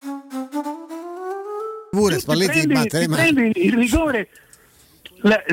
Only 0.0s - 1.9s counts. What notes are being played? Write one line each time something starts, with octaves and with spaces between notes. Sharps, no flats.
C#4
C4
D4
D4
E4
E4
F4
F#4
G4
G#4
A4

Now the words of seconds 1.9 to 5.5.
pure, ti Spalletti batte le mani. prendi il rigore. La-